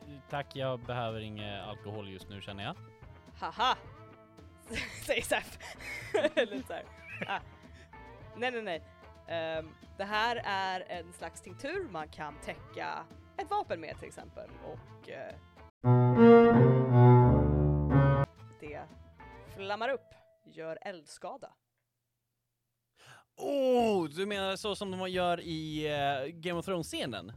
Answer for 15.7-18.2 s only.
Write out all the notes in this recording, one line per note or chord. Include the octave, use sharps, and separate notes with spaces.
B2
A#3
C3
B2
D2
C#3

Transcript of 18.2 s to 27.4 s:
det flammar upp, gör eldskada. Oh, du menar så som de gör i eh, Game of Thrones-scenen?